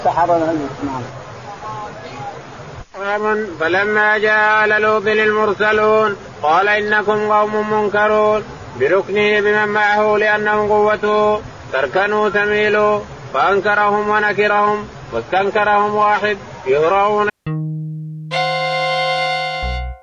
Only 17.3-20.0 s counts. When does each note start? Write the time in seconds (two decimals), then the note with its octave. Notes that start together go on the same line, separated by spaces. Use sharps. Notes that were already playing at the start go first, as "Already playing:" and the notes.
17.47 D#3
18.31 C5 F5 F#5
19.63 B1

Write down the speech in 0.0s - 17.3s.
سحرنا لوط. نعم. فلما جاء آل لوط المرسلون قال إنكم قوم منكرون. بركنه بمن معه لأنهم قوته. تركنوا تميلوا. فأنكرهم ونكرهم واستنكرهم واحد يهرعون